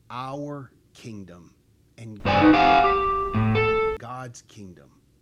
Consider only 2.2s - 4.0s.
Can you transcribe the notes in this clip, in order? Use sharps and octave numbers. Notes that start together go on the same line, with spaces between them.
G2 C5 D5 G#5
D#4 B4
G4 C5 F5 F#5 G#5
G4
A2
A4